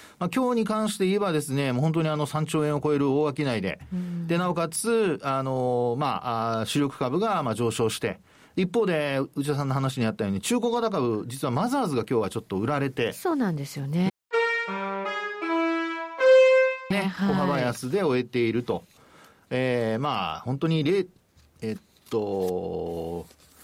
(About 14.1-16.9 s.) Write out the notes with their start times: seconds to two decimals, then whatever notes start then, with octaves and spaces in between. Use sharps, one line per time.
14.32 A#4
14.67 G3
15.05 G#4
15.42 E4
16.19 C5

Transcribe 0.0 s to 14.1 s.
まあ、今日に関して言えばですね、もう本当にあの3兆円を超える大商いで、で、なおかつ、あの、まあ、主力株がまあ上昇して、一方で、内田さんの話にあったように、中古型株、実はマザーズが今日はちょっと売られて、そうなんですよね。